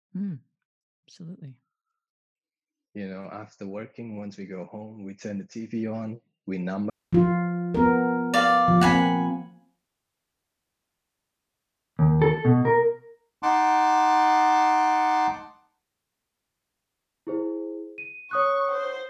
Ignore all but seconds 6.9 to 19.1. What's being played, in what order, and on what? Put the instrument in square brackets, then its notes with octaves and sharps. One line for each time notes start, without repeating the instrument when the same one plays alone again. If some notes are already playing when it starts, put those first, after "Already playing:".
[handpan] F3 F4
B3 A#4
[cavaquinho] D5 F5
[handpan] F3
[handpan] A#3 C4 [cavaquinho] F#5 G#5 B5
[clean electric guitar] D#2
A4
B2
A#4
[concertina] D#4 F#5 A5 C6 D6
[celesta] E4 G#4 C5
D#7
[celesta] C#5 D#6 F#6 [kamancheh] C#6
[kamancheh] C5